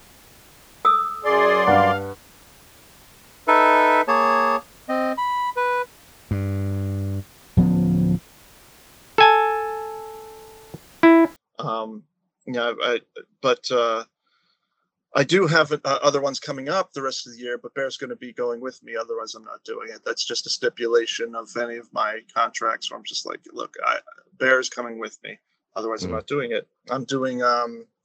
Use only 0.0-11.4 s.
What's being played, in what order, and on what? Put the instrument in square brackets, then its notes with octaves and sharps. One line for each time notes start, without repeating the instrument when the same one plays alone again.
[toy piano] A4 D#6 E6
[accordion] F#2 D5 C6 [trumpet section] G#4
[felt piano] G2 F#5 [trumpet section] F5
[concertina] D#4 A4 B4 E5
A#3 G#4 C#5 A5
C4 D#5
B5
B4
[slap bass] G2
D1 F3 B3 C#4
[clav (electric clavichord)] A4 G#5 A5
E4